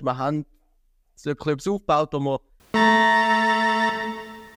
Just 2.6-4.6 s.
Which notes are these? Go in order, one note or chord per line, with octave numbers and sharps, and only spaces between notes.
A3 A#5 A6